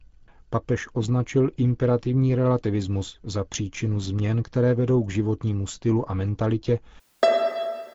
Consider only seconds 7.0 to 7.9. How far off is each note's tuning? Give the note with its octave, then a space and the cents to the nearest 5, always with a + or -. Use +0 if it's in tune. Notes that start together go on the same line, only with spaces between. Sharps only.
E5 +30